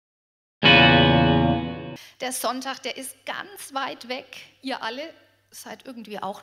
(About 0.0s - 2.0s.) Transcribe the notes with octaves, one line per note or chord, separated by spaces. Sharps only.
E2 A#2 C#3 F4 F#4 B4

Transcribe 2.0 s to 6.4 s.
Der Sonntag, der ist ganz weit weg. Ihr alle seid irgendwie auch